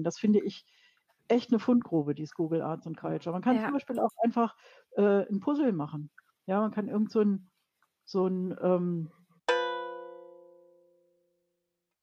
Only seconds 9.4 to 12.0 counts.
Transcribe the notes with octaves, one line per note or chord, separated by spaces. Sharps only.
F3 B4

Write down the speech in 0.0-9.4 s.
Das finde ich echt eine Fundgrube, dieses Google Arts and Culture. Man kann ja. zum Beispiel auch einfach äh, ein Puzzle machen. Ja, man kann irgend so ein, so ein ähm,